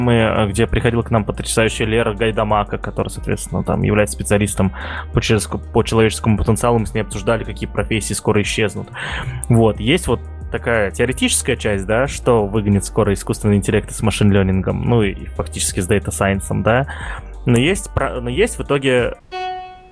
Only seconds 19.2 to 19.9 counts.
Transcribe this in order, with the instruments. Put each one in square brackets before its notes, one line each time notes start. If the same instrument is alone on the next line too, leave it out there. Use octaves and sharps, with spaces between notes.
[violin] F#4